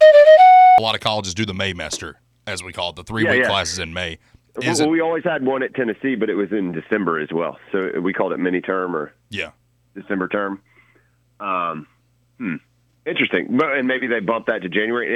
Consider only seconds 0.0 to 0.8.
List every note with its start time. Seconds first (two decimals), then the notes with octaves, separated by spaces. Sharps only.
0.01 D#5
0.13 D5
0.26 D#5
0.38 F#5